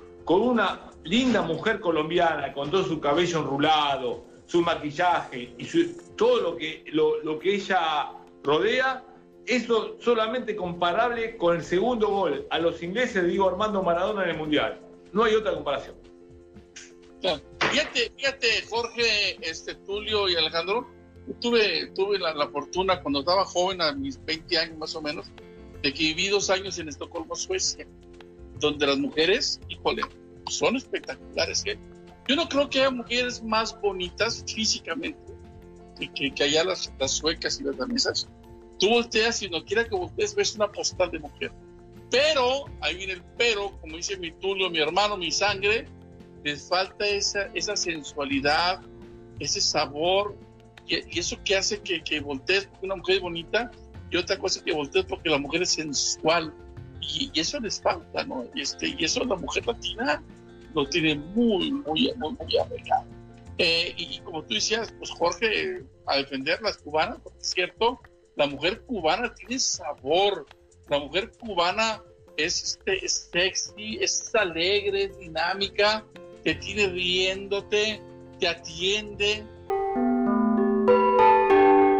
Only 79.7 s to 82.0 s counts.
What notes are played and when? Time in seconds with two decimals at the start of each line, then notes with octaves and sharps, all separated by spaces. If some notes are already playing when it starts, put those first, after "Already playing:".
Already playing: G4 A4 G5
79.96 B3
80.26 A3
80.57 G4
80.88 G4 B4 B5
81.19 G4 A4 A5
81.50 D4 G4 G5
81.82 A4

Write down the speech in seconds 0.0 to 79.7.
con una linda mujer colombiana, con todo su cabello enrulado, su maquillaje y todo lo que, lo, que ella rodea, eso solamente comparable con el segundo gol a los ingleses digo Armando Maradona en el Mundial. No hay otra comparación. Fíjate, fíjate, Jorge, este, Tulio y Alejandro, tuve, tuve la, la, fortuna cuando estaba joven, a mis 20 años más o menos, de que viví dos años en Estocolmo, Suecia, donde las mujeres, híjole, son espectaculares. ¿eh? Yo no creo que haya mujeres más bonitas físicamente que, que, haya las, suecas y las danesas. Tú volteas y no quiera que ustedes ves una postal de mujer. Pero, ahí viene el pero, como dice mi Tulio, mi hermano, mi sangre, les falta esa, esa sensualidad, ese sabor, y, eso que hace que, que voltees porque una mujer es bonita, y otra cosa que voltees porque la mujer es sensual, y, eso les falta, ¿no? Y, este, y eso la mujer latina lo tiene muy, muy, muy, muy arreglado. Eh, y, como tú decías, pues Jorge, a defender las cubanas, porque es cierto, la mujer cubana tiene sabor, la mujer cubana es, este, es sexy, es alegre, es dinámica, te tiene riéndote, te atiende.